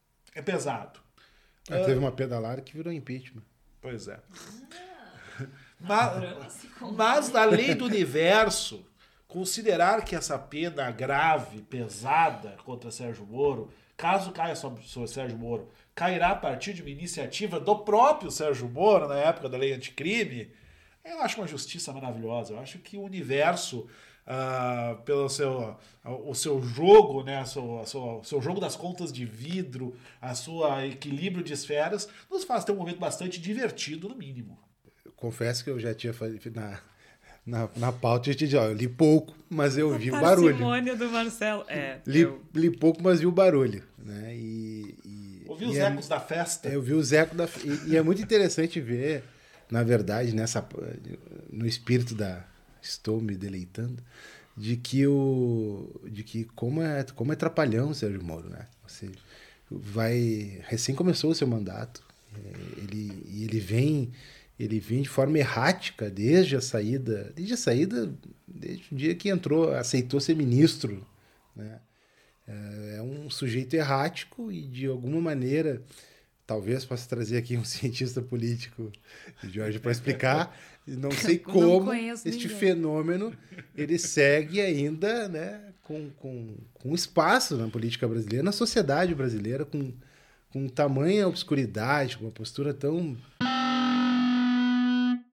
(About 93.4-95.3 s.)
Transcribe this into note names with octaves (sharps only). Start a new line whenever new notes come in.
B3 G5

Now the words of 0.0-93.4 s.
é pesado. Ah, teve uma pedalada que virou impeachment. Pois é. mas, mas na lei do universo, considerar que essa pena grave, pesada contra Sérgio Moro, caso caia sobre, sobre Sérgio Moro, cairá a partir de uma iniciativa do próprio Sérgio Moro, na época da lei anticrime, eu acho uma justiça maravilhosa. Eu acho que o universo, uh, pelo seu, o seu jogo, né, o seu, o seu jogo das contas de vidro, a sua equilíbrio de esferas, nos faz ter um momento bastante divertido, no mínimo. Eu confesso que eu já tinha na, na, na pauta eu te disse, ó, eu li pouco, mas eu a vi o barulho. do Marcelo. É, li, eu... li pouco, mas vi o barulho. Né? E, e Ouvi os é ecos da festa. É, eu vi os ecos da e, e é muito interessante ver na verdade, nessa no espírito da estou me deleitando, de que o de que como é como é trapalhão o Sérgio Moro, né? Você vai recém começou o seu mandato, é, ele ele vem ele vem de forma errática desde a saída, desde a saída, desde o dia que entrou, aceitou ser ministro, né? É, é um sujeito errático e de alguma maneira Talvez possa trazer aqui um cientista político, Jorge, para explicar. Não sei como não este ninguém. fenômeno ele segue ainda né, com, com, com espaço na política brasileira, na sociedade brasileira, com, com tamanha obscuridade, com uma postura tão